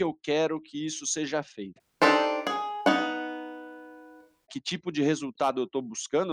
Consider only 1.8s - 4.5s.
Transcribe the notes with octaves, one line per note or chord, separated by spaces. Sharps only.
D4 D#4 G4 A4 C5
G#4
B3 D#4 F#5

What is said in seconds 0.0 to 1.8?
eu quero que isso seja feito.